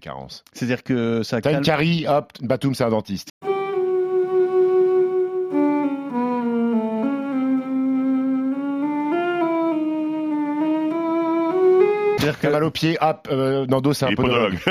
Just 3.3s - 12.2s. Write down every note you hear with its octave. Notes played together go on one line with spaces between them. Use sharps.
G4
F#4
D4
C#4
B3
A#3
A3
C#4
C4
C4
C#4
D4
F4
E4
D#4
D4
D#4
E4
F#4
G#4